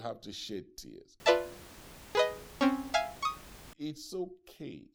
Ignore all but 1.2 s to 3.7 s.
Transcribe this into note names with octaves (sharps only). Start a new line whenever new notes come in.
F4 B4 D5 E5 A5
G#4 B4 D#5
C4 C#4
E5 F5 G#5
C#6 D#6